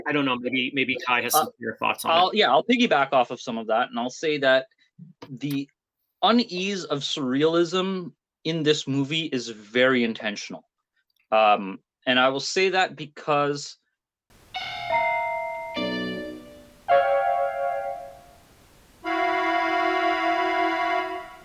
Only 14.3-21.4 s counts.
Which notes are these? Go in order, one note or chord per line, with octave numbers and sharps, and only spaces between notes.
F5 F#5
E5 A#5 C7
B1 D5
C#5 E5 F5 G5
E4 F#4 F5 B5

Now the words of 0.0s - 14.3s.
I, I don't know. Maybe maybe Kai has some of your thoughts on I'll it. yeah, I'll piggyback off of some of that, and I'll say that the unease of surrealism in this movie is very intentional. Um, and I will say that because